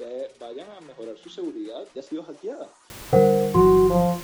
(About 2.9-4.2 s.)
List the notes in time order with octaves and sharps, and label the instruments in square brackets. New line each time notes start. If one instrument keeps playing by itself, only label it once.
[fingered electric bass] D3 F#3 G3 [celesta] A#4 C5 F#5
[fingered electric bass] G1 E3 F#3 [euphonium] F#4 [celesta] C6
[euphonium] F3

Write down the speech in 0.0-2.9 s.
vayan a mejorar su seguridad, ya ha sido hackeada.